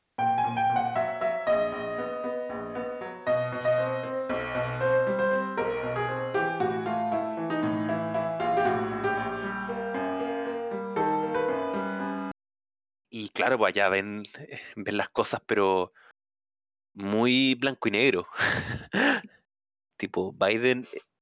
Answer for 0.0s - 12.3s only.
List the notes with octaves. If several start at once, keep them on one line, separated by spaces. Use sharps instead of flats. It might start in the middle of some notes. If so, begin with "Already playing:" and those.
A#2 G5
G#5
A#2
G5
A#2
F#5
F#3 E5
F#3 E5
A#1 D#5
A#1
B3
B3
A#1
B3
F#3
B2 D#5
B2
D#5
C4
C4
B1
B2
C4 C5
G3
C5
C4
B1 A#4
B2
G#4
C4
E3 G4
A2 F#4
A3 F4
A3 E4
E3
D#4
A2
E3 E4
E3 E4
A#1 F4
G4
A2 F#4
A#1
G4
A#1
G3
A#3
F#2
A#3
A#3
G3
D#3 A4
A#3
B4
F#2
G3
F#2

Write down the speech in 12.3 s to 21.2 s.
y claro, pues allá ven, ven las cosas, pero muy blanco y negro. tipo, Biden